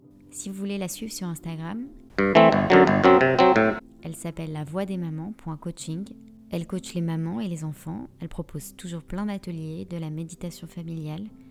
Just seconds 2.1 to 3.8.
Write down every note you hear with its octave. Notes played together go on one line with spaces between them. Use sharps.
G2
E3 A3 C4
G1
F#2 D3 F#3
G1
F#2 F#3 C4
C3
F#3 C4
A2